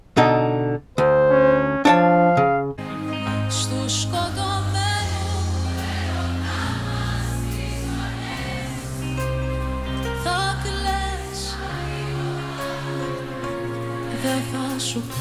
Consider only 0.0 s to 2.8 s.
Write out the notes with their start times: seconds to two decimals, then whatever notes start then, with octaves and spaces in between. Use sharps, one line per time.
0.17 B2 D3 D#4
0.98 D2 C5
1.30 C#4
1.85 F3 D4 C#5 F5 A5
2.37 C#3